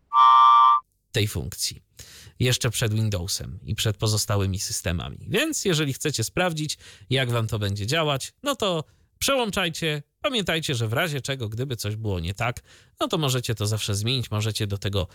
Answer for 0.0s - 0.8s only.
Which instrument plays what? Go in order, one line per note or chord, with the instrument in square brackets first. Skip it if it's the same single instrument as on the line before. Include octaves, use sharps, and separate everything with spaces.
[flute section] A#5 C6 D6